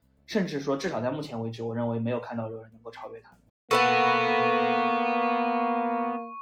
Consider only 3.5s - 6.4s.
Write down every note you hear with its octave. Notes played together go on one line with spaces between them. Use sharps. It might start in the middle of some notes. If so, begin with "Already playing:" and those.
A#3 B3 F#4 A4 B4 F#5 C#6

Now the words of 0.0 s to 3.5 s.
甚至说至少在目前为止，我认为没有看到有人能够超越他。